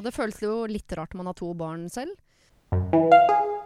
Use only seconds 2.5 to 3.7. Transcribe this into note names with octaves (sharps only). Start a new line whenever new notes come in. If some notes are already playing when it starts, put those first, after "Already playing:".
F#2
E3
F5
G#4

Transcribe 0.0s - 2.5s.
Og det føles jo litt rart når man har to barn selv.